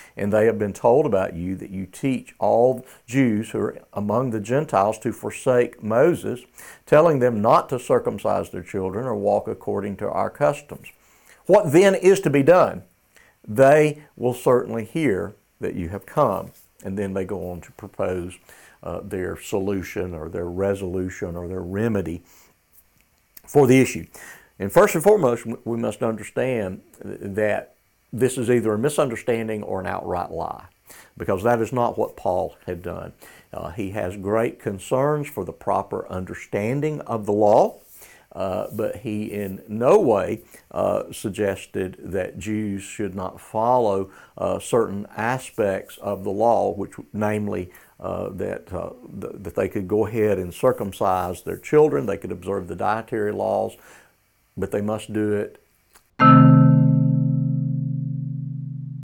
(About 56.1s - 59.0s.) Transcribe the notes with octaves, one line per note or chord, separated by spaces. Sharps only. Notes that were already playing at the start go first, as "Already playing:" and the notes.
C3 D#3 A3 C4